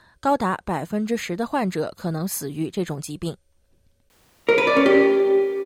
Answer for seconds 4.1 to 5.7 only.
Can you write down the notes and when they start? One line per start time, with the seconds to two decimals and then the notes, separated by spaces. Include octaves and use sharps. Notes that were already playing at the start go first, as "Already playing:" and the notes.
4.49 A#4
4.58 B4
4.67 D5
4.76 C#4
4.86 G4